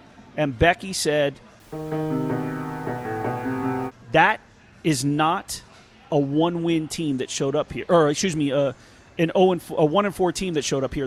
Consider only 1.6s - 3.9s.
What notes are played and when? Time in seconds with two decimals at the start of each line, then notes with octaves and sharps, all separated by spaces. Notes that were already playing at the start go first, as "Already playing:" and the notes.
1.72 D#3
1.92 D#3
2.10 C3
2.30 B2
2.87 B2
3.05 A2
3.24 B2
3.44 C3
3.62 C3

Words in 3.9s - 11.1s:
that is not a one-win team that showed up here, or excuse me, uh, an 0 and 4, a one and four team that showed up here.